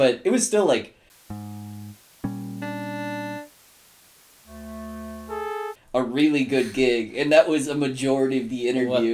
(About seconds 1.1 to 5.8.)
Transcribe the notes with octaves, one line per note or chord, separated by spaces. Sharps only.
G#2
A#2 G3 C#4
D4
D2 A3
G#4 A4